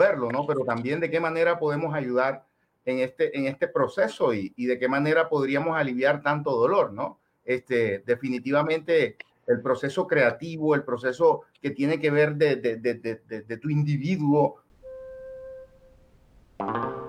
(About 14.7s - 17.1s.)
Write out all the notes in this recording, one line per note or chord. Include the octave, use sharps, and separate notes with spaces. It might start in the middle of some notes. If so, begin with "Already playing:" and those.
C5
G2
A2
A#2
C3 A#4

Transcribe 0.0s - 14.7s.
verlo, ¿no? Pero también de qué manera podemos ayudar en este, en este proceso y, y de qué manera podríamos aliviar tanto dolor, ¿no? Este, definitivamente el proceso creativo, el proceso que tiene que ver de, tu individuo